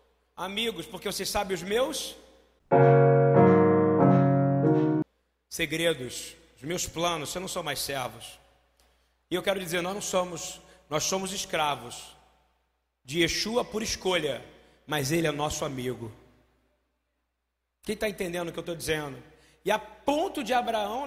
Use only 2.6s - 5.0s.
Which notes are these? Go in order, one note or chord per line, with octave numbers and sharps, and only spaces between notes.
C#3 A#3 C#4 F#4
G#2 F#3 A#3
C#3 F#3 C#4
D#3 A#3 F#4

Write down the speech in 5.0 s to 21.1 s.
segredos, os meus planos, vocês não são mais servos. E eu quero dizer, nós não somos, nós somos escravos de Yeshua por escolha, mas ele é nosso amigo. Quem está entendendo o que eu estou dizendo? E a ponto de Abraão,